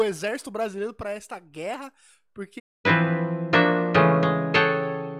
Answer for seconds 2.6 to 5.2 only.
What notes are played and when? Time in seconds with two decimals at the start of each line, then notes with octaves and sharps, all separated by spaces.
2.85 E3 F3 C4 E4 B4
3.53 F3 A#3 D4 F#4 E5
3.94 C#3 E3 G#3 A3 C#4
4.23 G#3
4.54 G#4 A4 C#5 F#5 G5 A5